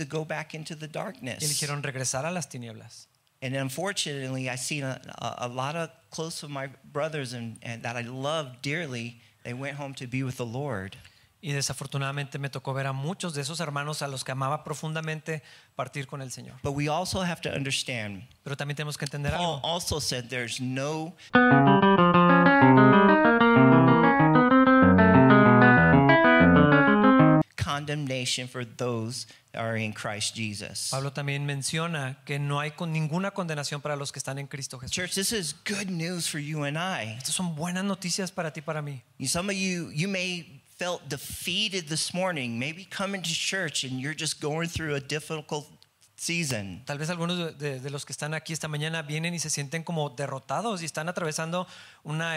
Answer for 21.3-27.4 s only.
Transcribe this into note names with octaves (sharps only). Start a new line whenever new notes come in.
B3
C#3
G3
G3
F3
F3
C#4
C#4
C3
G#3
G3
D#4
A#3
A#3
C3
E3
A#3
C#4
D#3
B3
C4
C4
F#2
A3
C3
G#3
B2
B3
E2
C#3
E4
B3
F2
D3
C#4
G#3
C4
D#3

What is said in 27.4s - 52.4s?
condemnation for those that are in Christ Jesus. Pablo también menciona que no hay con ninguna condenación para los que están en Cristo Jesús. Church, this is good news for you and I. Estas son buenas noticias para ti para mí. Some of you, you may felt defeated this morning, maybe coming to church and you're just going through a difficult season. Tal vez algunos de, los que están aquí esta mañana vienen y se sienten como derrotados y están atravesando una